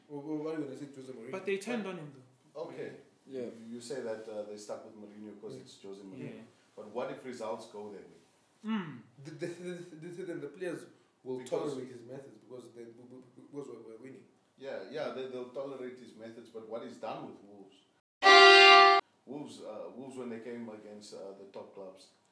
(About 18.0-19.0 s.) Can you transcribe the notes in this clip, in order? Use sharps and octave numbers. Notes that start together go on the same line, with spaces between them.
F4 G4